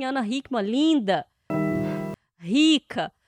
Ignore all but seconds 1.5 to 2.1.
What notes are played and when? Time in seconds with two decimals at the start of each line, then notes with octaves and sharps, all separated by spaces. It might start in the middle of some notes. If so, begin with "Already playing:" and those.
Already playing: D#3 G3 E5
1.71 F3